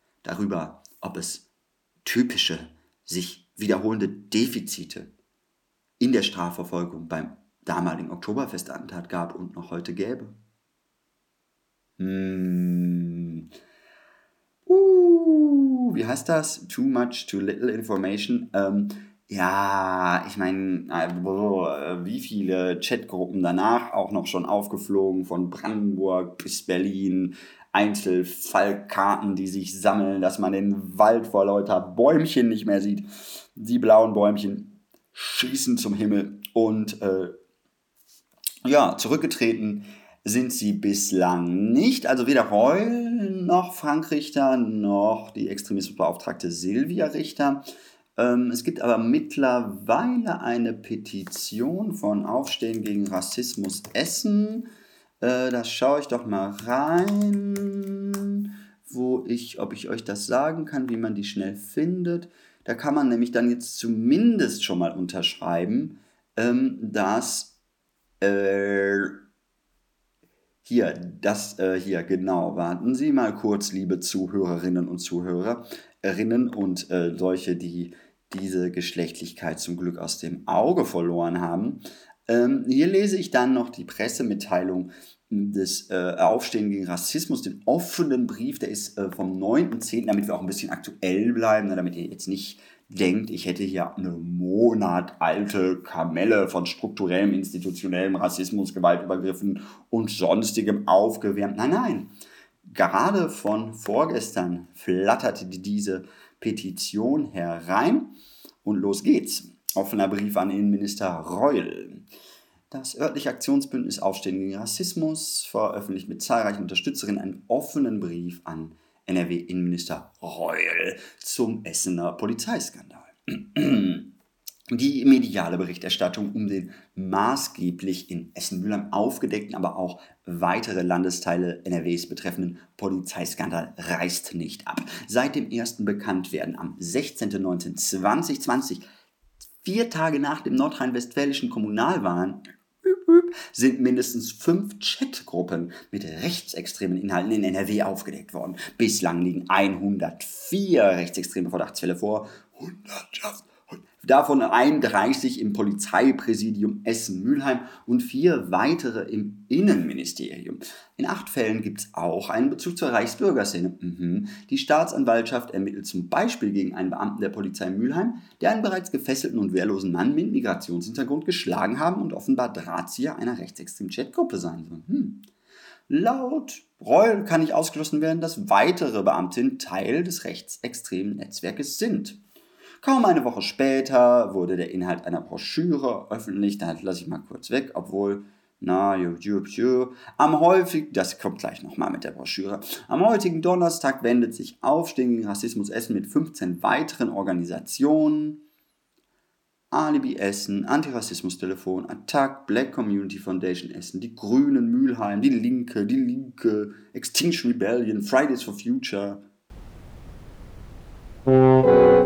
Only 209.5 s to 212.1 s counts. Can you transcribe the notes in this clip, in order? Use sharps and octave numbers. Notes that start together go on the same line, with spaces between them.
C3
F#2 B2 C4 F#4 G#4 B4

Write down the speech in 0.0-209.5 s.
darüber, ob es typische, sich wiederholende Defizite in der Strafverfolgung beim damaligen Oktoberfestattentat gab und noch heute gäbe. Hm. Uh, wie heißt das? Too much, too little information. Ähm, ja, ich meine, äh, wie viele Chatgruppen danach auch noch schon aufgeflogen, von Brandenburg bis Berlin, Einzelfallkarten, die sich sammeln, dass man den Wald vor lauter Bäumchen nicht mehr sieht. Die blauen Bäumchen schießen zum Himmel und äh, ja, zurückgetreten sind sie bislang nicht. Also weder Reul noch Frank Richter noch die Extremismusbeauftragte Silvia Richter. Ähm, es gibt aber mittlerweile eine Petition von Aufstehen gegen Rassismus Essen äh, da schaue ich doch mal rein, wo ich, ob ich euch das sagen kann, wie man die schnell findet. Da kann man nämlich dann jetzt zumindest schon mal unterschreiben, ähm, dass äh, hier, das äh, hier, genau, warten Sie mal kurz, liebe Zuhörerinnen und Zuhörerinnen und äh, solche, die diese Geschlechtlichkeit zum Glück aus dem Auge verloren haben. Ähm, hier lese ich dann noch die Pressemitteilung des äh, Aufstehen gegen Rassismus, den offenen Brief, der ist äh, vom 9.10., damit wir auch ein bisschen aktuell bleiben, ne, damit ihr jetzt nicht denkt, ich hätte hier eine monatalte Kamelle von strukturellem, institutionellem Rassismus, Gewaltübergriffen und sonstigem aufgewärmt. Nein, nein. Gerade von vorgestern flatterte diese Petition herein und los geht's. Offener Brief an Innenminister Reul. Das örtliche Aktionsbündnis Aufstehen gegen Rassismus veröffentlicht mit zahlreichen Unterstützerinnen einen offenen Brief an NRW-Innenminister Reul zum Essener Polizeiskandal. Die mediale Berichterstattung um den maßgeblich in Essen-Mülheim aufgedeckten, aber auch weitere Landesteile NRWs betreffenden Polizeiskandal reißt nicht ab. Seit dem ersten Bekanntwerden am 16.19.2020 Vier Tage nach dem nordrhein-westfälischen Kommunalwahlen sind mindestens fünf Chatgruppen mit rechtsextremen Inhalten in NRW aufgedeckt worden. Bislang liegen 104 rechtsextreme Verdachtsfälle vor. Hundertschaft. Davon 31 im Polizeipräsidium Essen-Mülheim und vier weitere im Innenministerium. In acht Fällen gibt es auch einen Bezug zur Reichsbürgerszene. Mhm. Die Staatsanwaltschaft ermittelt zum Beispiel gegen einen Beamten der Polizei Mülheim, der einen bereits gefesselten und wehrlosen Mann mit Migrationshintergrund geschlagen haben und offenbar Drahtzieher einer rechtsextremen Chatgruppe sein soll. Hm. Laut Reul kann nicht ausgeschlossen werden, dass weitere Beamtinnen Teil des rechtsextremen Netzwerkes sind. Kaum eine Woche später wurde der Inhalt einer Broschüre öffentlich, da lasse ich mal kurz weg, obwohl, na, ju, am häufig, das kommt gleich nochmal mit der Broschüre, am heutigen Donnerstag wendet sich Aufstehen gegen Rassismus Essen mit 15 weiteren Organisationen. Alibi Essen, Antirassismus-Telefon, Attack, Black Community Foundation Essen, die Grünen Mülheim, die Linke, die Linke, Extinction Rebellion, Fridays for Future,